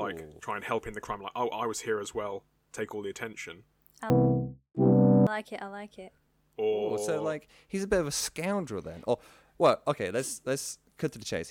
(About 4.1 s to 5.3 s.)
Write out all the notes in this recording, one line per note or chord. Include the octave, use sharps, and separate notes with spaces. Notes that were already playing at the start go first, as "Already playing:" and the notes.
Already playing: C2 C3 E3 B3
C3 G3 B3 D4 E4 G4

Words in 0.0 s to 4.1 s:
like try and help in the crime, like oh I was here as well, take all the attention, I